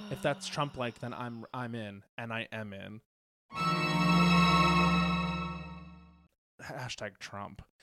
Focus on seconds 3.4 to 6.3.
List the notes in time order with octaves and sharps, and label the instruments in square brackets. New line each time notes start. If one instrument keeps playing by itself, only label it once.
[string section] D2 D#3 F3 A#5 C#6 E6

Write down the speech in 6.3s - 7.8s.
Hashtag Trump.